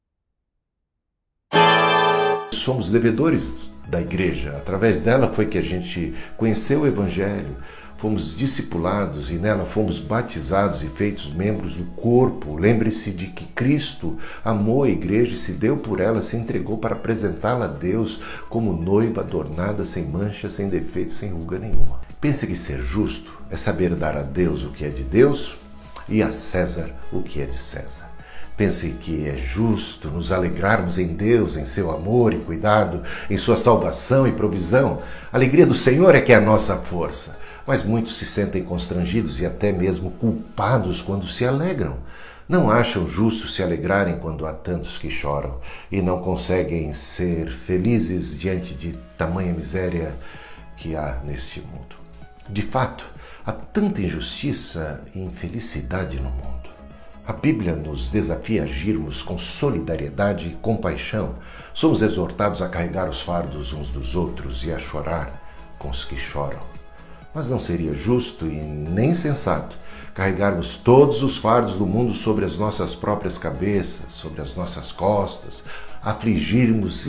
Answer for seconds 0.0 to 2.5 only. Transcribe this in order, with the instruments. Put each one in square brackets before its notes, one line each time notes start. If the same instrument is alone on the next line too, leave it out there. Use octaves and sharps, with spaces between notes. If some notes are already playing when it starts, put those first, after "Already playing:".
[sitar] E2 A2 G#4 [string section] A5 D6 G6